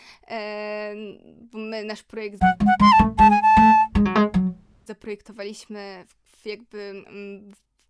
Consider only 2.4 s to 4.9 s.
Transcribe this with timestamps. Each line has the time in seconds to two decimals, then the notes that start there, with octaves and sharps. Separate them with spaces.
2.41 F#3 F#5
2.60 G#3
2.66 F#5
2.79 G#3 C6
2.92 A5
2.99 A3
3.18 G#3 A5
3.30 G#5
3.42 A5
3.57 A3
3.95 G#3
4.05 F#3
4.15 G#3
4.34 F#3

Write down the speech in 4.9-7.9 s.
zaprojektowaliśmy w, w jakby mm, w-